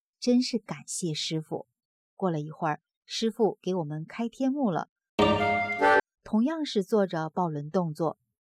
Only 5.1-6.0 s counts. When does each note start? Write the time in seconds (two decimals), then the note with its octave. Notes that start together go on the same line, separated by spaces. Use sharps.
5.19 G#2 D5 A#5
5.38 F5
5.81 D4 G4 A4 B4